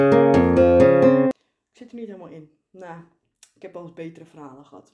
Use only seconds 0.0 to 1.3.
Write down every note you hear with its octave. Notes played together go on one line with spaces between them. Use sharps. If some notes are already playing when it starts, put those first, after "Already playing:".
Already playing: C#3 G#4
A#3
F2
F3
C#3
C4